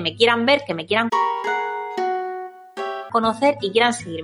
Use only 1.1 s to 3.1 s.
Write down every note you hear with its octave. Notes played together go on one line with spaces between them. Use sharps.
G4 A#4 B5 C#6
G#4 A#4 F#5
F#4
G4 C#5 E5